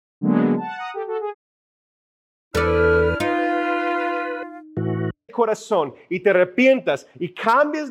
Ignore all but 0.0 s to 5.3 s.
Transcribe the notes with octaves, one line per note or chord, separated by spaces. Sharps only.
D3 F#3 G#3 A#3 B3
F#5 A5
F#5 A#5 D#6
G4 A4
F#4 A4
G#4
E2 D4 E4 A4 B4 D5 F6
D#4 F4 B4
A2 E3 F#4